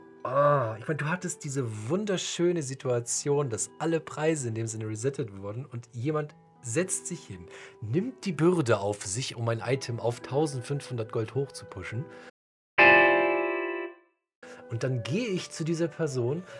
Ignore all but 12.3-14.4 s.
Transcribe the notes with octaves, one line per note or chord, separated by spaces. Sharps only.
E4 F4 G4 C5 D5 G#5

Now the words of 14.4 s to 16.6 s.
und dann gehe ich zu dieser Person